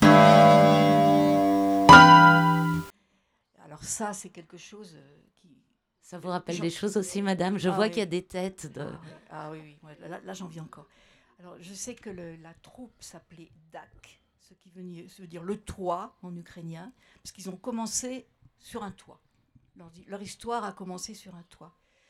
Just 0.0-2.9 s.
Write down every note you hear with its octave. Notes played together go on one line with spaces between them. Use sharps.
G2 D#3 G#3 A3 C#5 E5
E3 D4 B4 G5 B5 F6